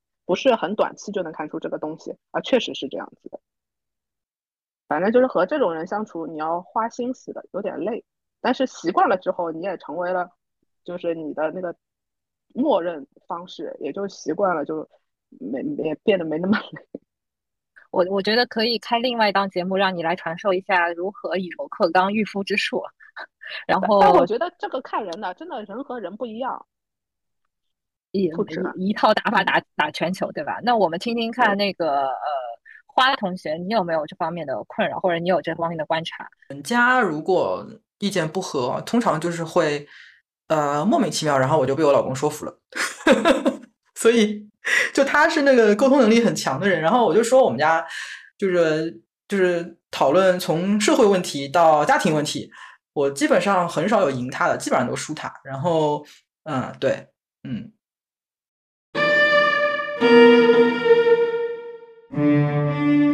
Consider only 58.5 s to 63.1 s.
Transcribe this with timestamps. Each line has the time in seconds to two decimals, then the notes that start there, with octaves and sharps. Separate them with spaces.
58.96 D5
59.99 B3 A#4
60.55 A#4
62.15 D3
62.68 D4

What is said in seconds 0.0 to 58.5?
不是很短期就能看出这个东西啊，确实是这样子的。反正就是和这种人相处，你要花心思的，有点累。但是习惯了之后，你也成为了，就是你的那个默认方式，也就习惯了，就没也变得没那么累。我我觉得可以开另外一档节目，让你来传授一下如何以柔克刚、御夫之术。然后但我觉得这个看人的，真的人和人不一样。一不一套打法打打全球，对吧？那我们听听看那个呃花同学，你有没有这方面的困扰，或者你有这方面的观察？人家如果意见不合，通常就是会呃莫名其妙，然后我就被我老公说服了。所以就他是那个沟通能力很强的人，然后我就说我们家就是就是讨论从社会问题到家庭问题，我基本上很少有赢他的，基本上都输他。然后嗯，对，嗯。